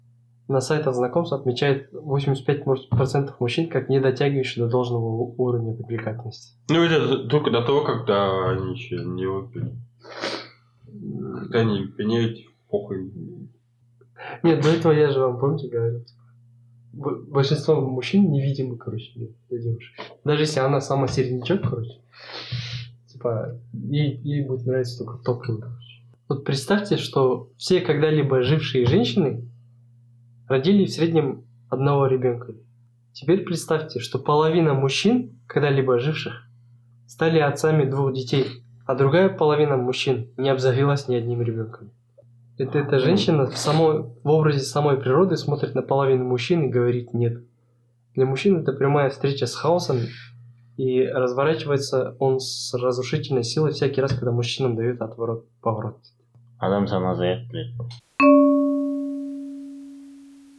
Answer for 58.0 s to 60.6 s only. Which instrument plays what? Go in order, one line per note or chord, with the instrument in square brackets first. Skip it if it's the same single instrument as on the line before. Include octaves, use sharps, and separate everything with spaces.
[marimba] C#4 D5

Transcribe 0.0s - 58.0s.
на сайтах знакомств отмечают 85% мужчин как не дотягивающие до должного уровня привлекательности. Ну, это только до того, когда они еще не выпили. Когда они пьянеют, похуй. Нет, до этого я же вам, помните, говорил, типа, большинство мужчин невидимы, короче, для, девушек. Даже если она сама середнячок, короче, типа, ей, ей будет нравиться только топлинг, короче. Вот представьте, что все когда-либо жившие женщины родили в среднем одного ребенка. Теперь представьте, что половина мужчин, когда-либо живших, стали отцами двух детей, а другая половина мужчин не обзавелась ни одним ребенком. Это эта женщина в, самой, в образе самой природы смотрит на половину мужчин и говорит «нет». Для мужчин это прямая встреча с хаосом, и разворачивается он с разрушительной силой всякий раз, когда мужчинам дают отворот-поворот. адам саны азаяды блядь